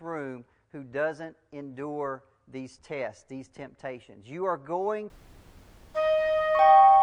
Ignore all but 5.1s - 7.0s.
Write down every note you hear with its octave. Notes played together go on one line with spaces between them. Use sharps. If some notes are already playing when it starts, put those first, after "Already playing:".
D#5
G5 C#6